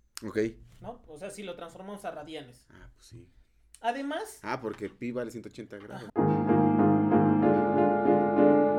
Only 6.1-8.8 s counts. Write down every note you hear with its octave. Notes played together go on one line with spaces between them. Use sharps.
G#2 D#3 A#3 F4 G#4
G#2 D#3 A#3 F4 G#4
G#2 D#3 A#3 F4 G#4
G#2 D#3 A#3 F4 G#4
D3 G#3 D4 F4
D3 G#3 D4 F4
D3 G#3 D4 F4
D3 G#3 D4 F4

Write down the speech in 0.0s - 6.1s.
Ok. ¿no? O sea, si lo transformamos a radianes. Ah, pues sí. Además, Ah, porque pi vale 180 grados.